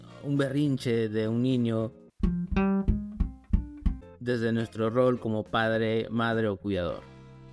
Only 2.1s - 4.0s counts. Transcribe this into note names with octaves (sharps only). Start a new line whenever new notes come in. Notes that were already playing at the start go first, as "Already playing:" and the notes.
F3
G#3
G3
G#3
C4
D4
C4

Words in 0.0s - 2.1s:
un berrinche de un niño